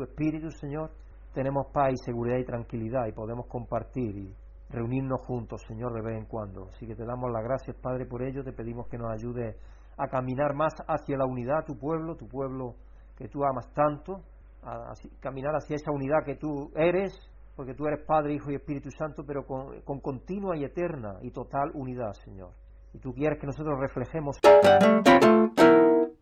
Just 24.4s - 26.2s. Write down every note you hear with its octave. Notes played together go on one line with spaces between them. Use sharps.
G#4 D5 E5 F5 A#5
G2 G3 F#5
G3 A3
D#2 C4 F4 C#5 G5 B5
A3 F4 A4
B3 D#4 E4 A#4